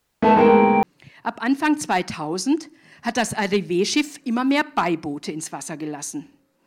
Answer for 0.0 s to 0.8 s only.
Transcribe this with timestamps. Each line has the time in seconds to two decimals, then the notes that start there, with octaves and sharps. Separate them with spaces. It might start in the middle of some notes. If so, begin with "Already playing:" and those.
0.22 A3 B3 A5
0.36 G#3 A#3 G5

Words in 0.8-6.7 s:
Ab Anfang 2000 hat das ADW-Schiff immer mehr Beiboote ins Wasser gelassen.